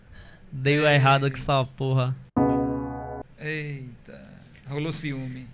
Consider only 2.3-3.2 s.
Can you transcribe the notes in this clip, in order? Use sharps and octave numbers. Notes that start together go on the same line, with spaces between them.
C#2 B2 B3